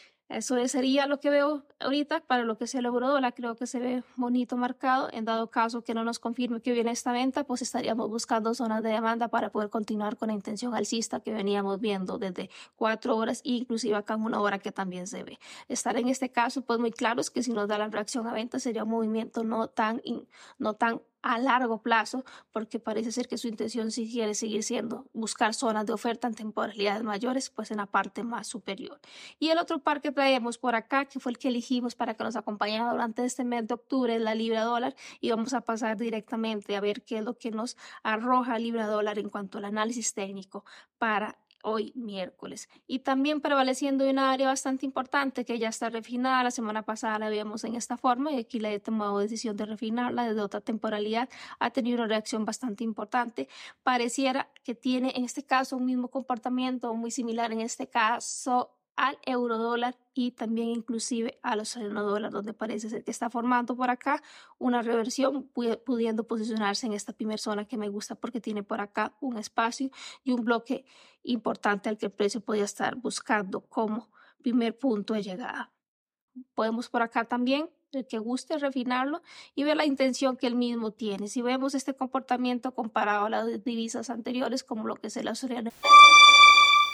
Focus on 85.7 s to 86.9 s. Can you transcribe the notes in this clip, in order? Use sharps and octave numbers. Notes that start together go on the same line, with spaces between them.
D6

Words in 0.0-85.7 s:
Eso sería lo que veo ahorita para lo que se logró. La creo que se ve bonito marcado. En dado caso que no nos confirme que viene esta venta, pues estaríamos buscando zonas de demanda para poder continuar con la intención alcista que veníamos viendo desde cuatro horas e inclusive acá en una hora que también se ve. Estar en este caso, pues muy claro es que si nos da la reacción a venta sería un movimiento no tan, no tan a largo plazo, porque parece ser que su intención si quiere seguir siendo buscar zonas de oferta en temporalidades mayores, pues en la parte más superior. Y el otro par que traemos por acá, que fue el que elegimos para que nos acompañara durante este mes de octubre, es la libra dólar, y vamos a pasar directamente a ver qué es lo que nos arroja libra dólar en cuanto al análisis técnico para hoy miércoles. Y también prevaleciendo en una área bastante importante que ya está refinada. La semana pasada la vimos en esta forma y aquí le he tomado decisión de refinarla desde otra temporalidad. Ha tenido una reacción bastante importante. Pareciera que tiene en este caso un mismo comportamiento muy similar en este caso al euro dólar y también inclusive a los dólares donde parece ser que está formando por acá una reversión, pudiendo posicionarse en esta primera zona que me gusta porque tiene por acá un espacio y un bloque importante al que el precio podría estar buscando como primer punto de llegada. Podemos por acá también el que guste refinarlo y ver la intención que el mismo tiene. Si vemos este comportamiento comparado a las divisas anteriores, como lo que es el australiano